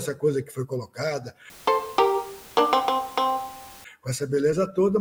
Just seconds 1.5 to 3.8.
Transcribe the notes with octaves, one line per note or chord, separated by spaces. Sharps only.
A4 C5
G4 A#4
A#3 D4
C4
C4
C4